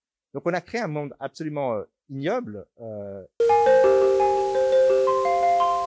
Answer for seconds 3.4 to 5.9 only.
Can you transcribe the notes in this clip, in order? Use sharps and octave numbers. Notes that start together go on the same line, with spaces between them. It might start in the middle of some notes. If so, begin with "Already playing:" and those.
Already playing: A#4
G#5
C5
G4
G4
G#5
G4
C5
C5
G4
C6
F5
F5
C6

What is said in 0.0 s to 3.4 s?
Donc on a créé un monde absolument euh, ignoble euh,